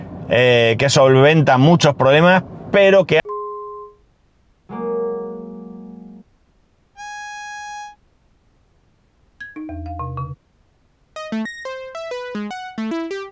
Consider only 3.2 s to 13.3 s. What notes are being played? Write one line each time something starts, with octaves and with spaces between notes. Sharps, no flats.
G#4 C6
F#3 G#3 A#3
G#5
G#6
D#4
E2
F5
C3
C#3
D#5
A3
A#6
C5
E5
B4
G#3
F#5
A3
E4
G4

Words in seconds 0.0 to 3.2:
eh, que solventa muchos problemas, pero que